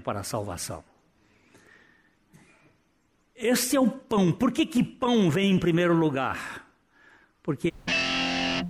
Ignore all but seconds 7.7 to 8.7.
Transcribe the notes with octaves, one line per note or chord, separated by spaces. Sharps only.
F2 E5